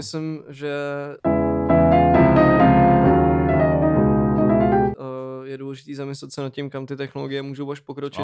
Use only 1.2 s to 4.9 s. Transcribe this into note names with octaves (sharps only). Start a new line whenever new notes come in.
E2 C#3 E3 G#3 E4 E5
E2 C#3 E3 G#3 E4 E5
F4 F5
C#2 C3 F3 E4 E5
D#4 D#5
C#2 C3 F3 F4 F5
D#2 C#3 F#3
D#2 C#3 F#3 E5
D#5
D5
D#4 D#5
C#2 B2 G#3
C#2 B2 G#3 D#4 D#5
E4 E5
F4 F5
G4 G5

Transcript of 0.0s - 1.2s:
myslím, že